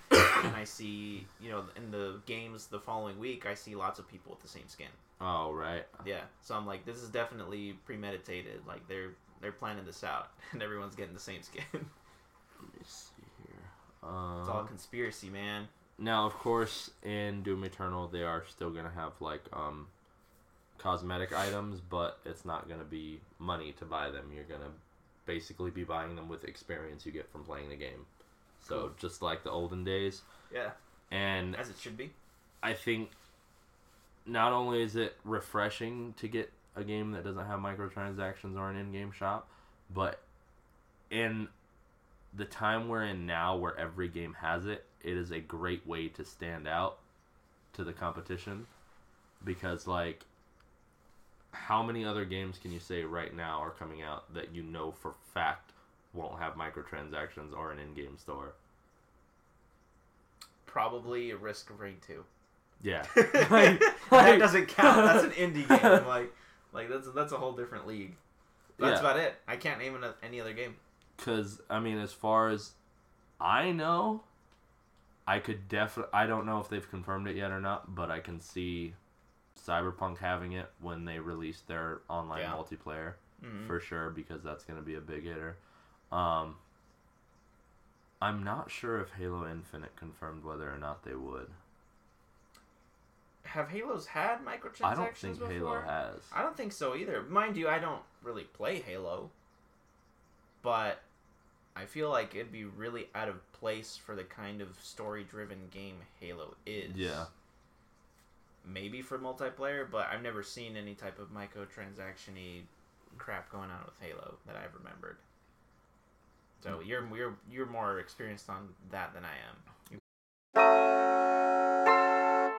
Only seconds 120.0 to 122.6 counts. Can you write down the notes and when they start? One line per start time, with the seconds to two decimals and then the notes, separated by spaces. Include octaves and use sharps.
120.56 A3 C#4 F#4 A#5 D#6
121.86 A4 C6 E6